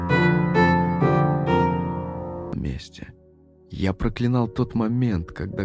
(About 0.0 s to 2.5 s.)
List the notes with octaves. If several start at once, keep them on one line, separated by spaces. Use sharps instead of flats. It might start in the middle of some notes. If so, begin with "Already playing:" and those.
Already playing: F2
D3 F3 B4
F2 A4
D3 F3 G4
F2 A#4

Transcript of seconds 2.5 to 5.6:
месте. Я проклинал тот момент, когда